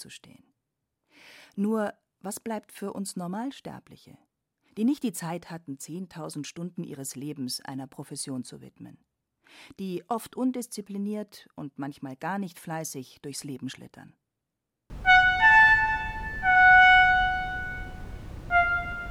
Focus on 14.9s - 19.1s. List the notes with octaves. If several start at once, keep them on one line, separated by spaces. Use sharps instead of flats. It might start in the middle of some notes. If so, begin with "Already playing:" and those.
F#5
A5
F#5
F5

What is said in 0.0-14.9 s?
zu stehen. Nur, was bleibt für uns Normalsterbliche, die nicht die Zeit hatten, zehntausend Stunden ihres Lebens einer Profession zu widmen, die oft undiszipliniert und manchmal gar nicht fleißig durchs Leben schlittern?